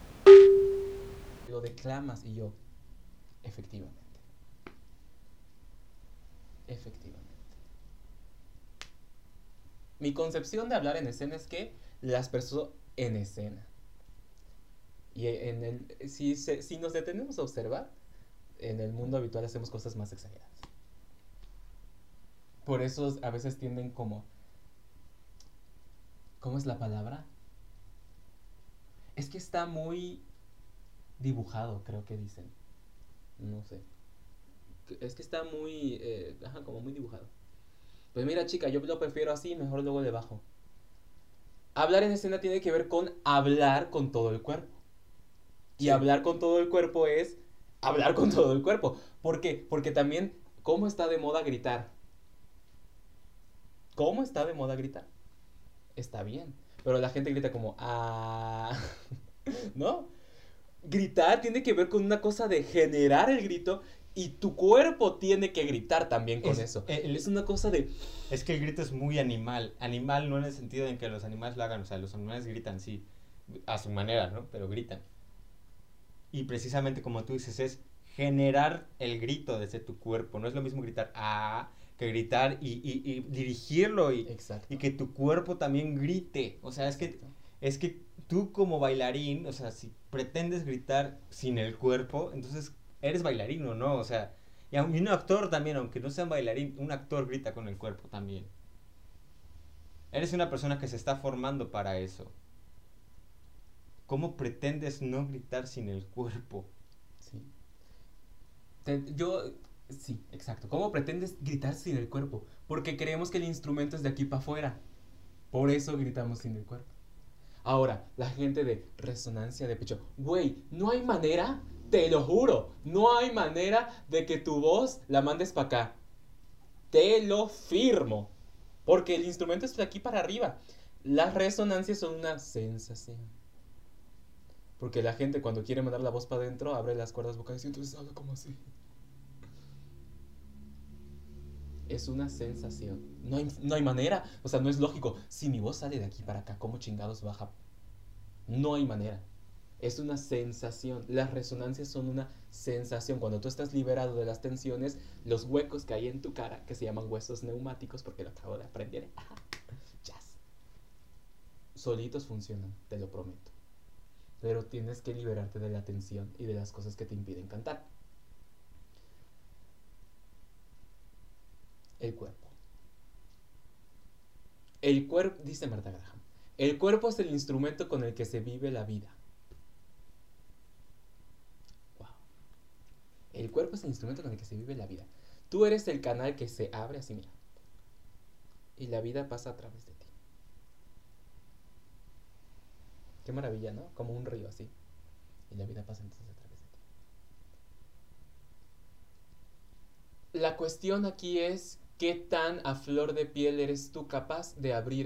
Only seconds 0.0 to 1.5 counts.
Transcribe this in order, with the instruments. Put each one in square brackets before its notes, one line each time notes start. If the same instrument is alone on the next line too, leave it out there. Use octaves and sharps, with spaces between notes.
[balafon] G4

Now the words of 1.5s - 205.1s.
lo declamas y yo, efectivamente. Efectivamente. Mi concepción de hablar en escena es que las personas en escena. Y en el, si, si nos detenemos a observar, en el mundo habitual hacemos cosas más exageradas. Por eso a veces tienden como... ¿Cómo es la palabra? Es que está muy dibujado, creo que dicen. No sé. Es que está muy, eh, ajá, como muy dibujado. Pues mira, chica, yo lo prefiero así, mejor luego le bajo. Hablar en escena tiene que ver con hablar con todo el cuerpo. Y hablar con todo el cuerpo es hablar con todo el cuerpo. ¿Por qué? Porque también, ¿cómo está de moda gritar? ¿Cómo está de moda gritar? Está bien. Pero la gente grita como, ah, ¿no? Gritar tiene que ver con una cosa de generar el grito y tu cuerpo tiene que gritar también con eso. Eh, es una cosa de... Es que el grito es muy animal. Animal no en el sentido en que los animales lo hagan. O sea, los animales gritan, sí, a su manera, ¿no? Pero gritan. Y precisamente como tú dices, es generar el grito desde tu cuerpo. No es lo mismo gritar a que gritar y, dirigirlo y, y, que tu cuerpo también grite. O sea, es que, es que tú como bailarín, o sea, si pretendes gritar sin el cuerpo, entonces eres bailarín o no, o sea, y un actor también, aunque no sea un bailarín, un actor grita con el cuerpo también. Eres una persona que se está formando para eso. ¿Cómo pretendes no gritar sin el cuerpo? Sí. yo, sí, exacto. ¿Cómo pretendes gritar sin el cuerpo? Porque creemos que el instrumento es de aquí para afuera. Por eso gritamos sin el cuerpo. Ahora, la gente de resonancia de pecho. Güey, no hay manera te lo juro, no hay manera de que tu voz la mandes para acá. Te lo firmo. Porque el instrumento es de aquí para arriba. Las resonancias son una sensación. Porque la gente cuando quiere mandar la voz para adentro abre las cuerdas vocales y entonces habla como así. Es una sensación. No hay, no hay manera. O sea, no es lógico. Si mi voz sale de aquí para acá, ¿cómo chingados baja? No hay manera es una sensación. Las resonancias son una sensación. Cuando tú estás liberado de las tensiones, los huecos que hay en tu cara, que se llaman huesos neumáticos, porque lo acabo de aprender, jazz, solitos funcionan, te lo prometo. Pero tienes que liberarte de la tensión y de las cosas que te impiden cantar. El cuerpo. El cuerpo, dice Marta Graham, el cuerpo es el instrumento con el que se vive la vida. El cuerpo es el instrumento con el que se vive la vida. Tú eres el canal que se abre así, mira. Y la vida pasa a través de ti. Qué maravilla, ¿no? Como un río así. Y la vida pasa entonces a través de ti. La cuestión aquí es qué tan a flor de piel eres tú capaz de abrir